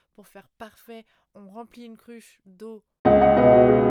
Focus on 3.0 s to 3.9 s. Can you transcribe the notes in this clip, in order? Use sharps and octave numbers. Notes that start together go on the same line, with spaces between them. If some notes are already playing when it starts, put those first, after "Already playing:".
C#2 D#5 F#5
D#5 F#5
B2 B4 D#5
F#4
G#4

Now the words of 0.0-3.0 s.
pour faire parfait, on remplit une cruche d'eau